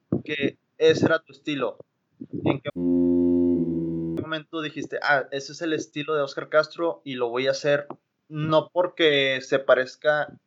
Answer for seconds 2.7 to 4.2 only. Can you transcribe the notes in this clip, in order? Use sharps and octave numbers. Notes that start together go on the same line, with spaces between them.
F2
E2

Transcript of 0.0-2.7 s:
que ese era tu estilo? ¿En qué